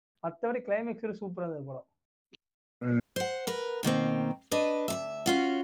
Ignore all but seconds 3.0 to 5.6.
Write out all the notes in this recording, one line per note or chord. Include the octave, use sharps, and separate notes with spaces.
C5 F#5
A#4 B4
B2 D#3 A#3 C4
D4 B4 D#5
D2 C3 E5
C#4 F4 F#4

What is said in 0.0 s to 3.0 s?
மத்தபடி கிளைமேக்ஸ் சூப்பரா இருந்தது படம்.